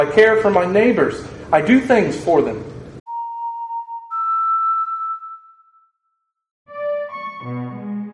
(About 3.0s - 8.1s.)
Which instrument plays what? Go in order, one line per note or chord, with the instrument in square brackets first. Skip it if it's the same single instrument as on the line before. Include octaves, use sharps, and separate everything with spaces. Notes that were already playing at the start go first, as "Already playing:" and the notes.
[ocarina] A#5
E6
[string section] D5
C#6
B2
G#3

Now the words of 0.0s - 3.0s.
I care for my neighbors. I do things for them.